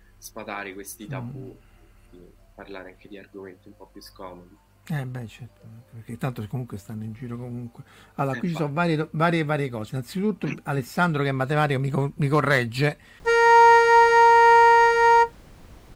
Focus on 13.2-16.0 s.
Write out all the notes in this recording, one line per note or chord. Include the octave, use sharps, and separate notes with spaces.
A#4 A#5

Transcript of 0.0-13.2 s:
sfatare questi tabù, mm. di parlare anche di argomenti un po' più scomodi. Eh beh, certo, perché tanto comunque stanno in giro comunque. Allora, qui ci sono varie, varie, varie cose. Innanzitutto Alessandro che è matematico mi, co- mi corregge